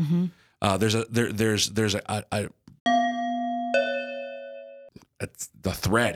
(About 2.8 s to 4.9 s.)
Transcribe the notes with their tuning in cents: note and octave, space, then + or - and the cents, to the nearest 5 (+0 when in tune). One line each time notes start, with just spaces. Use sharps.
B3 +0 F5 +0
C#5 +0 E5 +0